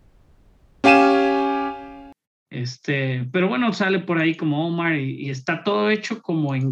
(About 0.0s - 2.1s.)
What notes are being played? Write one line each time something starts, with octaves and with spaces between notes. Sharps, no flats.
C#4 G4 F5 G#5 D#7 E7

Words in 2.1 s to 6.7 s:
Este, pero bueno, sale por ahí como Omar y, y está todo hecho como en